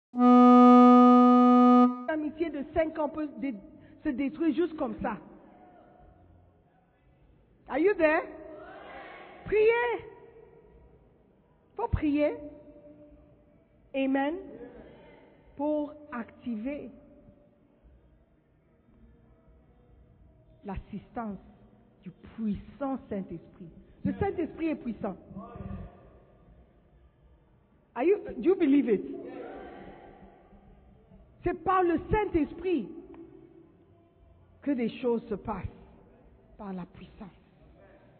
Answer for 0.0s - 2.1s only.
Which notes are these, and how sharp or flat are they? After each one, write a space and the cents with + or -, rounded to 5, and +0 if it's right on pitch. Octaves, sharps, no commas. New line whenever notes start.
B3 +0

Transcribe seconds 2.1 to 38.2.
amitié de cinq ans peut se détruire juste comme ça. Are you there? Priez. Faut prier. Amen. Pour activer l'assistance du puissant Saint-Esprit. Le Saint-Esprit est puissant. Are you, do you believe it? C'est par le Saint-Esprit que des choses se passent, par la puissance.